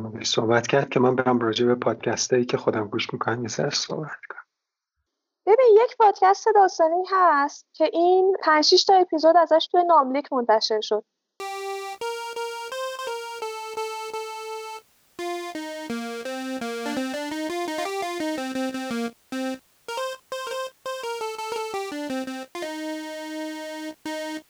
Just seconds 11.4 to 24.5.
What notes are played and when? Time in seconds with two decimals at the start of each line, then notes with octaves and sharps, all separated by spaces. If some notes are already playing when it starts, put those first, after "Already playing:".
Already playing: G4
12.01 A#4
12.36 A#4
12.72 C5
12.99 C5
13.07 A#4
13.42 A4
13.77 A4
14.13 A4
15.19 F4
15.55 D#4
15.90 A#3
16.25 C4
16.61 A#3
16.86 D4
16.97 C4
17.14 D4
17.31 D#4
17.50 F4
17.68 D#4
17.79 F4
17.85 G4
18.02 F4
18.20 D#4
18.38 C4
18.56 C4
18.73 C4
18.91 A#3
19.32 C4
19.88 A#4
19.97 C5
20.32 C5
20.47 A#4
20.51 C5
20.86 C5
21.03 A#4
21.21 A4
21.39 A4
21.52 A#4
21.56 A4
21.74 G4
21.92 D4
22.10 C4
22.27 C4
22.55 F4
22.62 D#4
24.05 D#4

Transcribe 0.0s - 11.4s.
موردش صحبت کرد که من برم راجع به پادکست هایی که خودم گوش می‌کنم یه سر صحبت کنم. ببین یک پادکست داستانی هست که این پنج تا اپیزود ازش توی ناملیک منتشر شد.